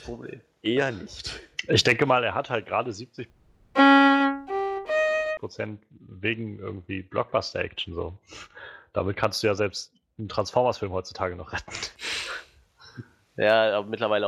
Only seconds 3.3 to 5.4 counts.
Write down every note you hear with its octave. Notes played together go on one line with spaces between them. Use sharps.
C#4
G4
D#5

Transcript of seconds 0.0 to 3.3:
Problem. Eher nicht. Ich denke mal, er hat halt gerade 70